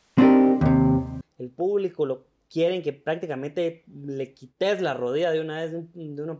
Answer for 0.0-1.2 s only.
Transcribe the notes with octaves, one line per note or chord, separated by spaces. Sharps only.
C4 D4 D#4 F4 G4 A#4
D#2 C3